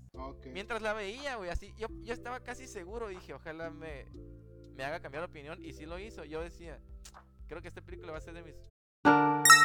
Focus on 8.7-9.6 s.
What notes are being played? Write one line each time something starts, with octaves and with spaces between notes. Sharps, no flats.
D3 D4 A#4
E6 A#6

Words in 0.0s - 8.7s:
Mientras la veía, güey, así, yo, yo estaba casi seguro, dije, ojalá me, me haga cambiar de opinión. Y sí lo hizo. Yo decía, creo que esta película va a ser de mis